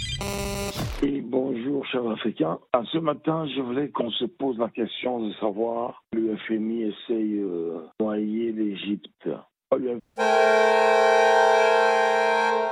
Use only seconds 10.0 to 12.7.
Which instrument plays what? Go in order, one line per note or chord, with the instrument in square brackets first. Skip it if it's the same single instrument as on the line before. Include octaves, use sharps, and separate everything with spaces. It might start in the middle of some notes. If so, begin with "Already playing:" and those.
[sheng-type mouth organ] A3 A#4 C5 G5 G#5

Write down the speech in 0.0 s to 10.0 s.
Et bonjour, chers Africains. Ce matin, je voulais qu'on se pose la question de savoir le FMI essaye de noyer l'Égypte. Le